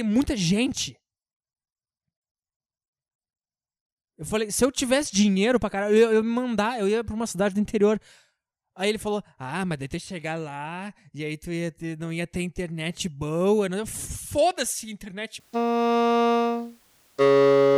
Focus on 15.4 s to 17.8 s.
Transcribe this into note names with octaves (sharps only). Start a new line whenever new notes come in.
A#3
C#3